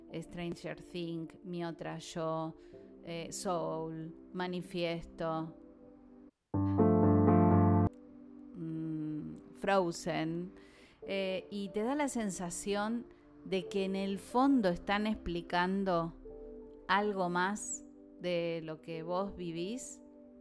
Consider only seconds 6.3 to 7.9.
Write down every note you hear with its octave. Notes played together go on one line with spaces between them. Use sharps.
G2
F3 A3
G2
F3 A3
G2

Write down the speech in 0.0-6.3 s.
Stranger Things, Mi Otra Yo, eh, Soul, Manifiesto,